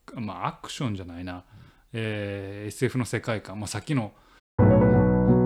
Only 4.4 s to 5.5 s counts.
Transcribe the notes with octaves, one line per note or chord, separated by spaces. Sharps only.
B1 A2 F#3 B4
C#5
B4
B1 B2 F#3
B2 F#3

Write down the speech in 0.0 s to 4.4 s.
まあ、アクションじゃないな、えー SF の世界観、まあ、さっきの